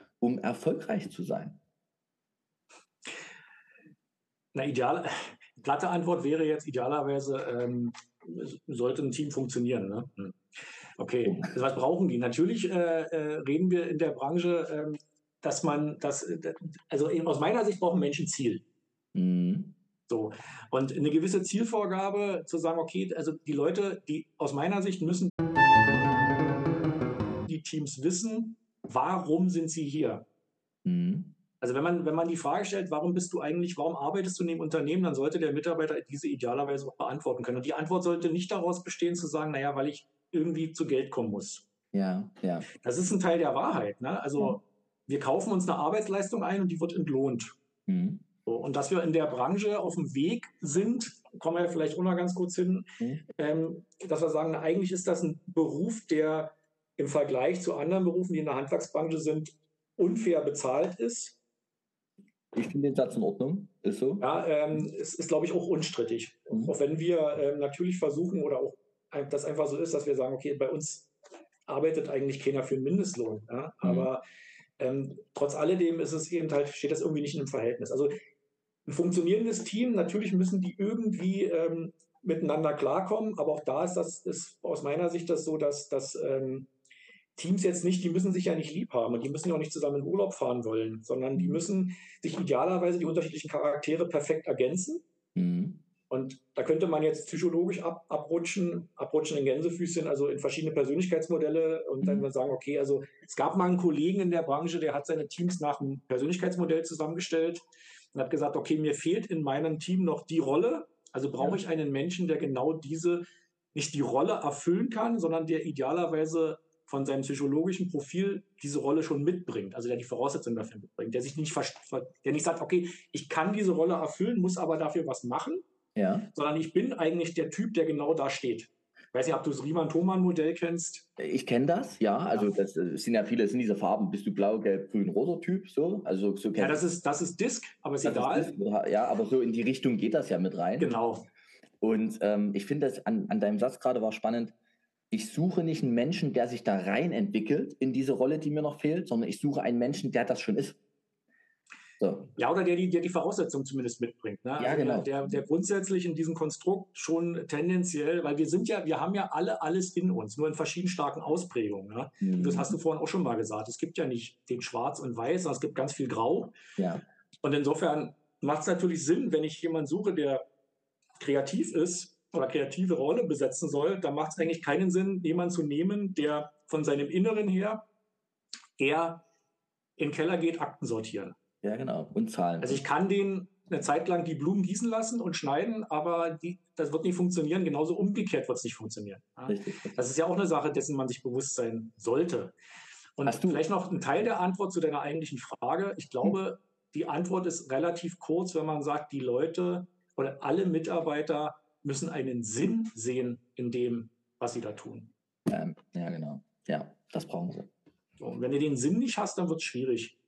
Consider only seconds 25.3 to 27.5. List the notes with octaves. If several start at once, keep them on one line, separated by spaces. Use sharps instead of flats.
E3
C#3 A5
A2
C#3
B2
C#3
B2
C#3
D#3
C#3
E3
D#3
B2
G#2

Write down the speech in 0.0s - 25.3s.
um erfolgreich zu sein? Na, ideal, platte Antwort wäre jetzt idealerweise, ähm, sollte ein Team funktionieren. Ne? Hm. Okay, also was brauchen die? Natürlich äh, äh, reden wir in der Branche, äh, dass man das, also aus meiner Sicht brauchen Menschen Ziel. Mhm. So. Und eine gewisse Zielvorgabe zu sagen, okay, also die Leute, die aus meiner Sicht müssen